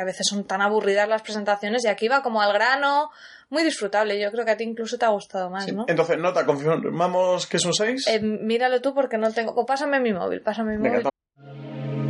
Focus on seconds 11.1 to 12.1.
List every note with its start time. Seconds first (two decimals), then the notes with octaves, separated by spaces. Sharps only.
11.35 C#3 A3 C4 D#4 F5